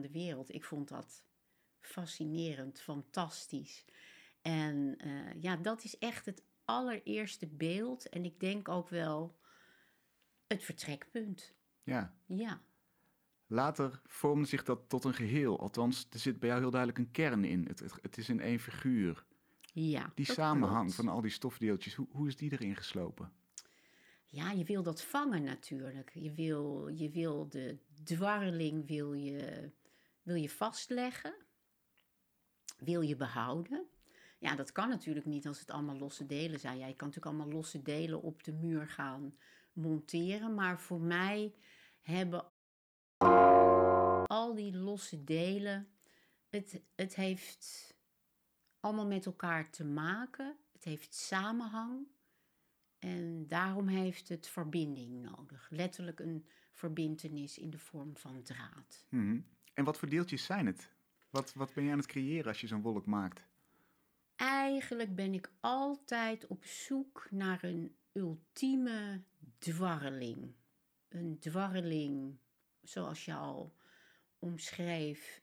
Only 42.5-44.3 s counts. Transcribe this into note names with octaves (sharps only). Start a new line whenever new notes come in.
F#2 F4